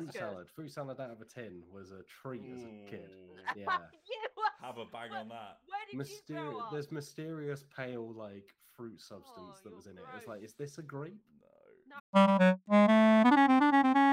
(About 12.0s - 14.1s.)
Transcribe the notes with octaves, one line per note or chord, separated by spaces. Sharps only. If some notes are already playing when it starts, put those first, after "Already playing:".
G3
G3
F#3
G#3
A3
B3
D4
C#4
C4
D4
C#4
C4
C#4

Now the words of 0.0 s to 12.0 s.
Fruit couscous. salad. Fruit salad out of a tin was a treat as a kid. Ooh. Yeah. yeah, what? Have a bang on that. Where did you grow Mysteri- up? there's mysterious pale like fruit substance Oh, that you're was in it. It's like, gross. is this a grape? No.